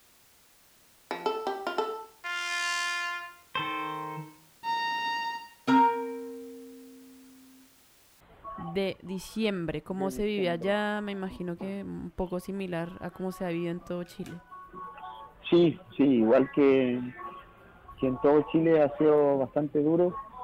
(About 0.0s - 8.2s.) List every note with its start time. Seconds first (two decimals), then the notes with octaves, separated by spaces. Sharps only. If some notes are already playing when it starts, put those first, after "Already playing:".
1.11 F3
1.26 A4
1.47 G4
1.67 F4
1.78 A4
2.25 F4
3.55 D#3 A4 C5
4.65 A#5
5.67 C4 A#4 A#5